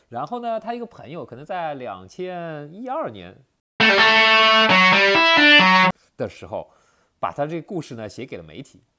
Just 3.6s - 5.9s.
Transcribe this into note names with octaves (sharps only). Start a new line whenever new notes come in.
A3
G3
A3
F#3
G3
E4
D4
F#3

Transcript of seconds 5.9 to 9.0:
的时候，把他这个故事呢写给了媒体。